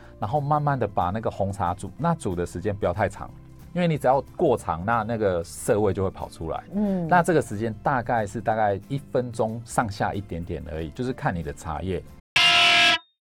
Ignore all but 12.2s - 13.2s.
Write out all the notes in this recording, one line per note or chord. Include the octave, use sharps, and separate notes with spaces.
E4 F5